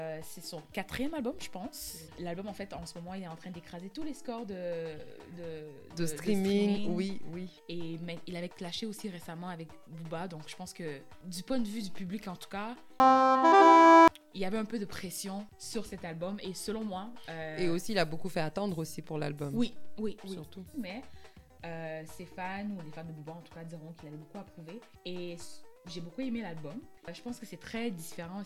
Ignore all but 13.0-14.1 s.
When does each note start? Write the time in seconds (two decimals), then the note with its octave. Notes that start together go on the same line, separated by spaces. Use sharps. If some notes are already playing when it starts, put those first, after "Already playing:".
Already playing: C4
13.43 E4
13.52 G4
13.61 E4